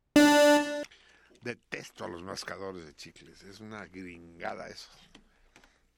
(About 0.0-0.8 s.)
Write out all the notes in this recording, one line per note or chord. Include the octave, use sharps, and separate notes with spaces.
D4